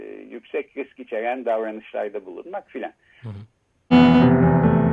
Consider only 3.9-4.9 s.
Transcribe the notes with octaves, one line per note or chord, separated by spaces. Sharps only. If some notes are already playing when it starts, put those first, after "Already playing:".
Already playing: F1 E3 B3
E3
C3
E2
A3